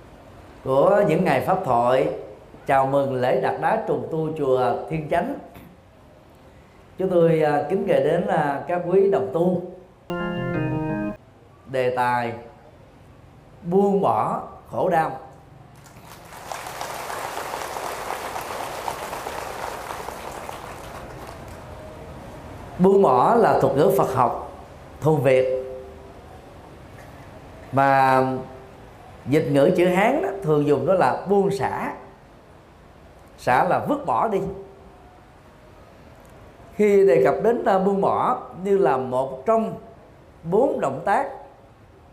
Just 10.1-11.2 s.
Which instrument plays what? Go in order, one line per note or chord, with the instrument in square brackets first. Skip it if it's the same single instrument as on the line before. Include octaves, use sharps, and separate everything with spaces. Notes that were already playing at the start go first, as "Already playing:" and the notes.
Already playing: [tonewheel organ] F3 F4
G#3
C3
C3 D#3 D#4
D#3
G#3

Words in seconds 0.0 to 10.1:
của những ngày pháp thoại, chào mừng lễ đặt đá trùng tu chùa Thiên Chánh. Chúng tôi à, kính gửi đến là các quý đồng tu,